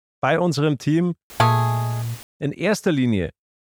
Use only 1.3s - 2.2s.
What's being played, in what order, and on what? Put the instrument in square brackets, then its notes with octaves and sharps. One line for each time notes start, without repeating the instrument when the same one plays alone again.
[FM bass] A#2 [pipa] G#3 A3 G#4